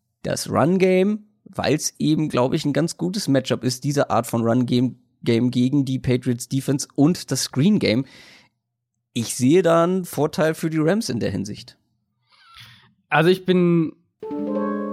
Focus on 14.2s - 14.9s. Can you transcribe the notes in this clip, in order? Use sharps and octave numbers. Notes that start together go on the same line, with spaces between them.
A4
D4
G#3
C5
C#5